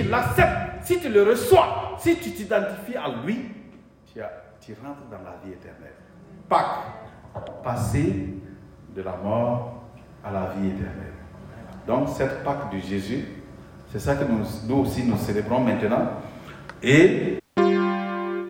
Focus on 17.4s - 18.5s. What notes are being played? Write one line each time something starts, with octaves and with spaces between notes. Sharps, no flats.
G3 F4 G4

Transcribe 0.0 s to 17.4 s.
l'acceptes, si tu le reçois, si tu t'identifies à lui, tu, rentres dans la vie éternelle. Pâque, passer de la mort à la vie éternelle. Donc cette Pâque de Jésus, c'est ça que nous, nous aussi nous célébrons maintenant. Et